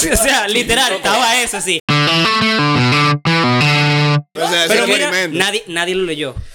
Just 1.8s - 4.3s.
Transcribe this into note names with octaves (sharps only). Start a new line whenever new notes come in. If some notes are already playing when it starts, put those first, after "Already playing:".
D3
E3
A3
A3
D3
B2
D3
E3
B2
D3